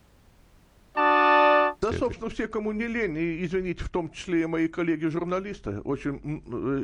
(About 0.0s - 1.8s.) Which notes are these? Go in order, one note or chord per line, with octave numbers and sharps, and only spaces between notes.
D4 F#4 D5 A5 D#6